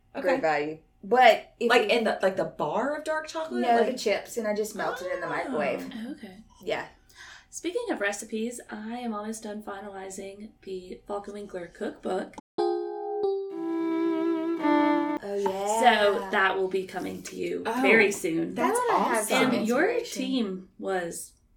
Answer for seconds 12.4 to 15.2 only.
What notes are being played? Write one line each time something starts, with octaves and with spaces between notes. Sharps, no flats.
F4 G#4 G5
G4
E4
D4 E4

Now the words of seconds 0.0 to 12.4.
Okay. Great value. But if Like you, in the like the bar of dark chocolate. no Like- the chips, and I just melted it in the Oh. microwave. Oh, okay. Yeah. Speaking of recipes, I am almost done finalizing the Faulk and Winkler cookbook.